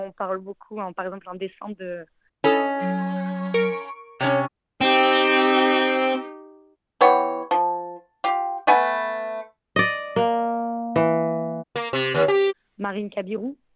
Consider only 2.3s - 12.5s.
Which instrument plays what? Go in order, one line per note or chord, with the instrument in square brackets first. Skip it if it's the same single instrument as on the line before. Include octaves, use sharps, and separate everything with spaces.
[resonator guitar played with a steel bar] C#4 [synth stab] E4 A4 D#5
[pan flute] F#3
[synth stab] A#4 C#6 D7
[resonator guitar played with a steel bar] C3 C#4 [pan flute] C#5
[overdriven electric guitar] C4 [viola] D#4 G4
[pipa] E3 B3 G4 C#5
F3
F4 G4
A3 B3 B4 G#5
[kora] D5 D#5
A#3
E3
[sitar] A#3
C3
D#2
G4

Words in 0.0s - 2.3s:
on parle beaucoup, par exemple, en descente de